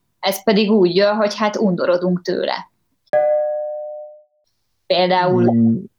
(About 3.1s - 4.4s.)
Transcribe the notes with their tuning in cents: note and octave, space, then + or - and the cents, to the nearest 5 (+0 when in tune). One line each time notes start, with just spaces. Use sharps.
D5 +45 F#5 +0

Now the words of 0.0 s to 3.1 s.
ez pedig úgy jön, hogy hát undorodunk tőle.